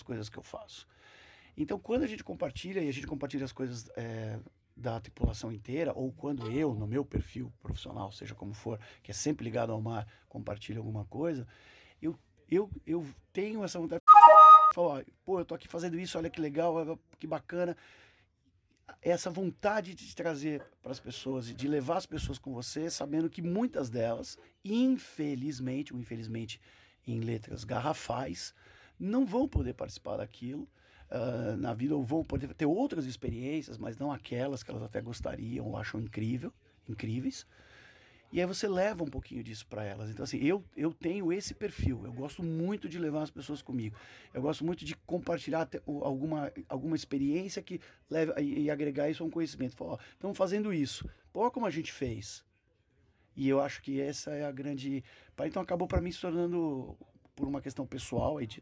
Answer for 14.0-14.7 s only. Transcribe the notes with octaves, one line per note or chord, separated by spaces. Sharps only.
D#6
G#5
A#5
D#5
D#6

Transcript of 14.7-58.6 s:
de falar: pô, eu tô aqui fazendo isso, olha que legal, que bacana essa vontade de trazer para as pessoas e de levar as pessoas com você, sabendo que muitas delas, infelizmente, ou infelizmente em letras garrafais, não vão poder participar daquilo uh, na vida, ou vão poder ter outras experiências, mas não aquelas que elas até gostariam ou acham incrível, incríveis. E aí você leva um pouquinho disso para elas. Então, assim, eu, eu tenho esse perfil. Eu gosto muito de levar as pessoas comigo. Eu gosto muito de compartilhar alguma, alguma experiência que leve e, e agregar isso a um conhecimento. Falar, ó, estamos fazendo isso. Pô, como a gente fez. E eu acho que essa é a grande. Então acabou para mim se tornando, por uma questão pessoal, de